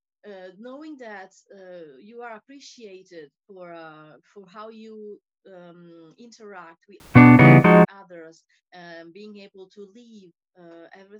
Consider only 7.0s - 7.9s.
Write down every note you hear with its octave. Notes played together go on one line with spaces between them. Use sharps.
B2 B3 D4
C#3 E3 G3 B3 D#4
F3 G#3 D#4 F#4